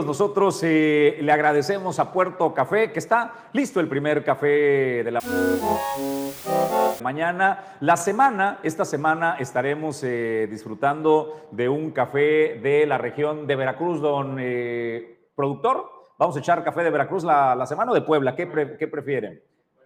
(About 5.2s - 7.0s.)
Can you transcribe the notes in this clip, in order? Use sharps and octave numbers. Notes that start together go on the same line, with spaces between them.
F#2 B3 F#5
F2 G#3 A3 F4 A4
C#5 G#5 A#5
C#3
E3 G3 C4 G4 D#5
F#3 A3 C4 F#4 A4 F5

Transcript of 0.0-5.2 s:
Nosotros eh, le agradecemos a Puerto Café, que está listo el primer café de la